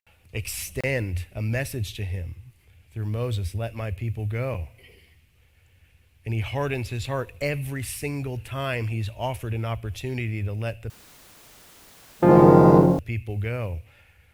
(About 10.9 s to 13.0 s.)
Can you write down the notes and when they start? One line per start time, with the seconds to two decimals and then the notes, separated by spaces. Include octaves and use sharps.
12.23 F#1 D#3 F3 G#3